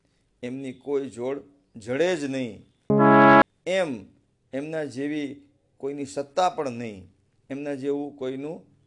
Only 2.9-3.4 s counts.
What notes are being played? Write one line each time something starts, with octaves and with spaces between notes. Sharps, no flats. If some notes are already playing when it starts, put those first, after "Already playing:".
Already playing: C#3 G#3
C#4 E4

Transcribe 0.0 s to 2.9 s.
એમની કોઈ જોડ જડે જ નહીં.